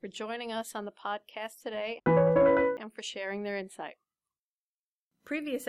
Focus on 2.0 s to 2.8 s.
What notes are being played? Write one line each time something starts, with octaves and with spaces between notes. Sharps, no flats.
E3 B4
C#5
B4
C#4 E4 C#5
B4
B4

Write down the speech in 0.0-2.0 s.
for joining us on the podcast today